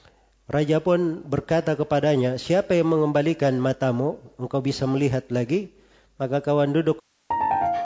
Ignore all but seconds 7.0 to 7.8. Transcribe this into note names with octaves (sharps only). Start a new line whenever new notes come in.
A#5
A5
G5
F5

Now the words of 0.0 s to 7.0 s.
Raja pun berkata kepadanya, siapa yang mengembalikan matamu? Engkau bisa melihat lagi. Maka kawan duduk